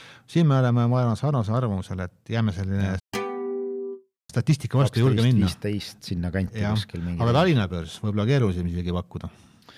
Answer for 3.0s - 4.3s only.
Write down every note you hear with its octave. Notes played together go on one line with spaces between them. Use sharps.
B3 G4